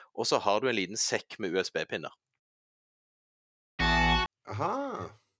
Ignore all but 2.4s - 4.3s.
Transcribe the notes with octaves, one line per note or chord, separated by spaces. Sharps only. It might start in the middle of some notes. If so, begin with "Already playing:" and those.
A1 E2 F#4 A5